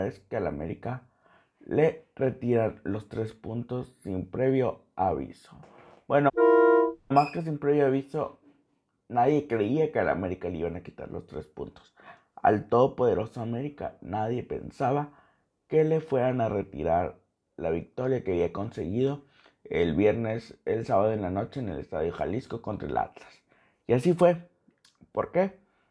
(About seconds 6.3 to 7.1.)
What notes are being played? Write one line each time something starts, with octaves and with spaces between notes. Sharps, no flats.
E4 F4 A#4